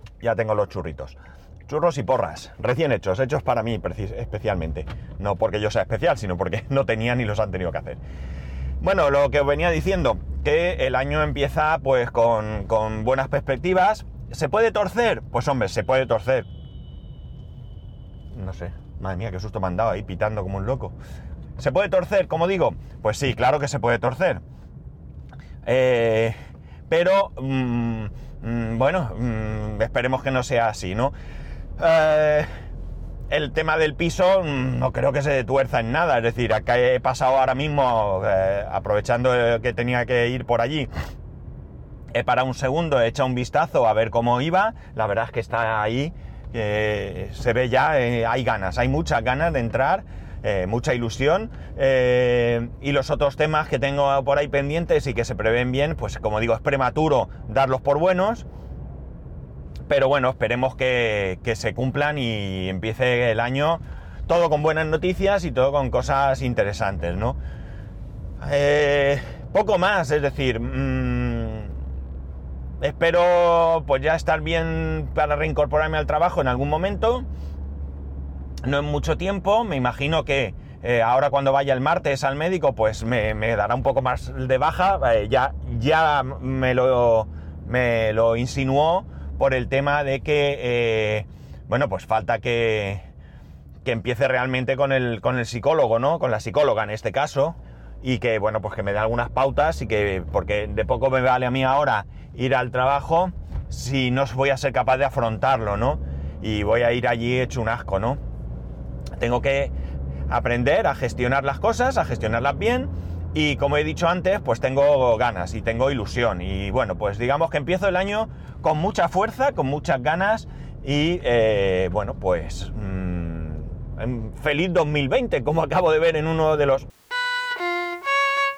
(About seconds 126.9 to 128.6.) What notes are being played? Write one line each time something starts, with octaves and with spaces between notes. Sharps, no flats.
B4
F4
C#5